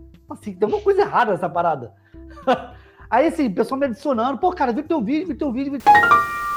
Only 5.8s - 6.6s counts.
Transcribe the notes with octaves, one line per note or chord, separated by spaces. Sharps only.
G#5
A#6
F6
D6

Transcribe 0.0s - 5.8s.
Assim, tem alguma coisa errada nessa parada. Aí, assim, o pessoal me adicionando, pô, cara, vi teu vídeo, vi teu vídeo, vi